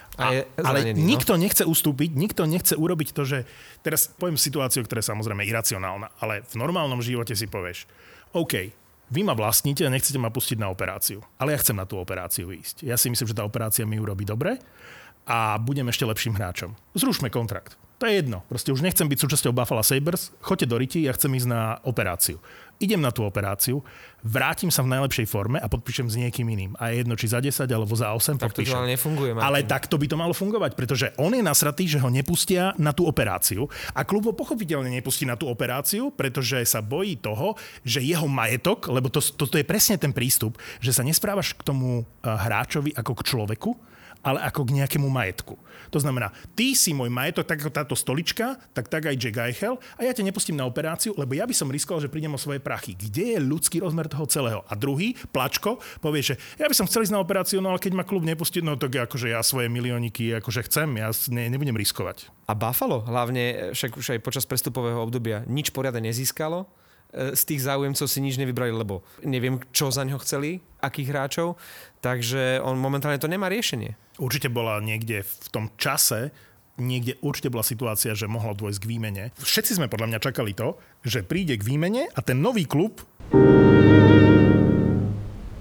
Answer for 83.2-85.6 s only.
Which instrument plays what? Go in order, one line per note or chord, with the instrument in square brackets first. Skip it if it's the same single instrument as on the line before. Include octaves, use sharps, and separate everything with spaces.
[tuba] D2 [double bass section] G#2 F#3 [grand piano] C3 [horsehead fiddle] D#4 A#4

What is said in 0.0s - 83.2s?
A, a je ale no? nikto nechce ustúpiť, nikto nechce urobiť to, že teraz poviem situáciu, ktorá je samozrejme iracionálna, ale v normálnom živote si povieš, OK, vy ma vlastníte a nechcete ma pustiť na operáciu, ale ja chcem na tú operáciu ísť. Ja si myslím, že tá operácia mi urobí dobre a budem ešte lepším hráčom. Zrušme kontrakt. To je jedno. Proste už nechcem byť súčasťou Buffalo Sabres, choďte do Riti, ja chcem ísť na operáciu. Idem na tú operáciu, vrátim sa v najlepšej forme a podpíšem s niekým iným. A je jedno, či za 10 alebo za 8 tak podpíšem. to ale nefunguje. Martin. Ale takto by to malo fungovať, pretože on je nasratý, že ho nepustia na tú operáciu a klub ho pochopiteľne nepustí na tú operáciu, pretože sa bojí toho, že jeho majetok, lebo to, to, to je presne ten prístup, že sa nesprávaš k tomu eh, hráčovi ako k človeku, ale ako k nejakému majetku. To znamená, ty si môj majetok, tak ako táto stolička, tak tak aj Jack Eichel a ja ťa nepustím na operáciu, lebo ja by som riskoval, že prídem o svoje prachy. Kde je ľudský rozmer toho celého? A druhý, Plačko, povie, že ja by som chcel ísť na operáciu, no ale keď ma klub nepustí, no tak akože ja svoje milióniky akože chcem, ja ne, nebudem riskovať. A Buffalo hlavne, však už aj počas prestupového obdobia, nič poriadne nezískalo E, z tých záujemcov si nič nevybrali, lebo neviem, čo za neho chceli, akých hráčov, takže on momentálne to nemá riešenie. Určite bola niekde v tom čase niekde určite bola situácia, že mohlo dôjsť k výmene. Všetci sme podľa mňa čakali to, že príde k výmene a ten nový klub